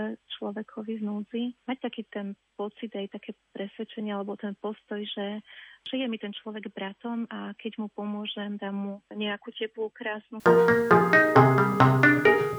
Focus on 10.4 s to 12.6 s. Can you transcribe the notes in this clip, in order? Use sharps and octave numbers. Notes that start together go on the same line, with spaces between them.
F3 A#4
A#3
F3 G#4
D#4
C3 G#4
G3
C3
D4
G#4 A#4